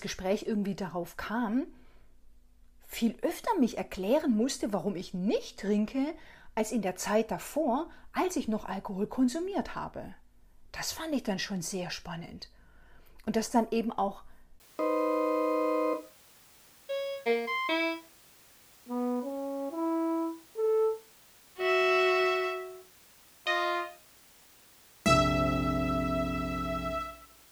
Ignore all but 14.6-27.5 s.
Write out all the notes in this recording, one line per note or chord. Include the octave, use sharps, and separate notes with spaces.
D#4 B4 C5 D#5
C#5
A#3
C6
E4
B3
C#4
E4
A4
F#4 E5
F4 D#5
A#1 F2 C3 E5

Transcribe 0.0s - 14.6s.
Gespräch irgendwie darauf kam, viel öfter mich erklären musste, warum ich nicht trinke, als in der Zeit davor, als ich noch Alkohol konsumiert habe. Das fand ich dann schon sehr spannend. Und dass dann eben auch